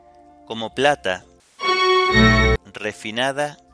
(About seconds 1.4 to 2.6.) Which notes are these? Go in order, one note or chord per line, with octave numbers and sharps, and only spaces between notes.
F#4 C#6
B1 A2 A3 A#6 C#7